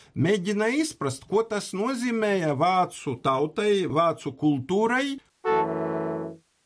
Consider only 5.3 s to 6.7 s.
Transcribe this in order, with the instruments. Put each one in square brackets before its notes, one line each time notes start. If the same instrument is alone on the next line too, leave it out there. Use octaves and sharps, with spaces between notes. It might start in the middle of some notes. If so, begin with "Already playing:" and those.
[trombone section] F#2 E3 A3 F#4 A4